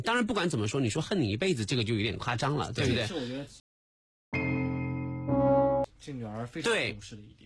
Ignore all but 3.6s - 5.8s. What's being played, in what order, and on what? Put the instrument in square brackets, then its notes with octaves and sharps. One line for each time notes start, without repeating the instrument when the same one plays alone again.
[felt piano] F1 C7 D#7
[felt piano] C2 [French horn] C#4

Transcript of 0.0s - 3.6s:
当然，不管怎么说，你说恨你一辈子，这个就有点夸张了，对不对？这是我觉得